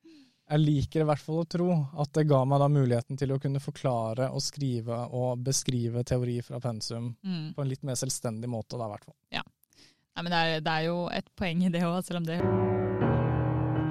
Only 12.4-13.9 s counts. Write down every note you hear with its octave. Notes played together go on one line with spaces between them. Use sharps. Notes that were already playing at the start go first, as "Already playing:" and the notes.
Already playing: A1 G2 F#3
E1 D#2 D#3
D#3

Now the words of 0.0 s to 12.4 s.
jeg liker i hvert fall å tro at det ga meg da muligheten til å kunne forklare og skrive og beskrive teori fra pensum Mm. på en litt mer selvstendig måte, da i hvert fall. Nei, men det er, det er jo et poeng i det òg, selv om det